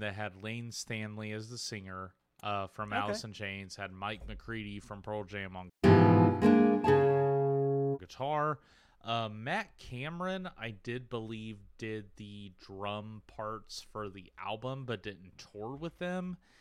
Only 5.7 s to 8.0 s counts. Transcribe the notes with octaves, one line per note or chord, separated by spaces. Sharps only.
G#2 B2 E3 F3 G4
G#3 A#3 C#4 D4
C#3 G#4 C#5 A5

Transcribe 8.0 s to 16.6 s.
guitar. Uh, Matt Cameron, I did believe, did the drum parts for the album, but didn't tour with them.